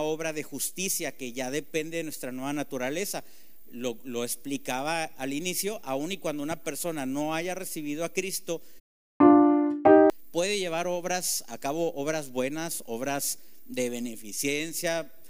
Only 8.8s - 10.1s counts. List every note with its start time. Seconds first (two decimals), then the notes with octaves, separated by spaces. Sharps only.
9.20 D4 F4
9.85 D#4 G4